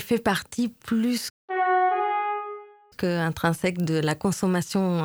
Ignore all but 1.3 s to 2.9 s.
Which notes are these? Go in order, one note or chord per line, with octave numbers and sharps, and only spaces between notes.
F#4
G#4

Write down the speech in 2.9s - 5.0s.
qu'intrinsèque de la consommation